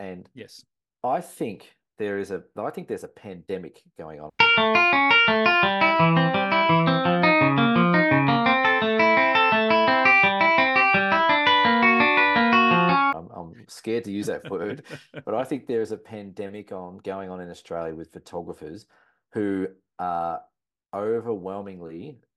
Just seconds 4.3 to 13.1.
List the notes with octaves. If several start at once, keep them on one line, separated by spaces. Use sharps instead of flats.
A#4
A3
F4
C#4
A#4
A3
F4
G3
E4
E3
C4
G3
E4
E3
C4
F3
D#4
C#3
A#3
F3
D#4
C#3
A#3
C4
A4
A3
E4
C4
A4
A3
E4
C4
G4
G3
E4
C4
G4
G3
E4
D4
B4
A#3
F#4
D4
B4
A#3
F#4
F3
C#4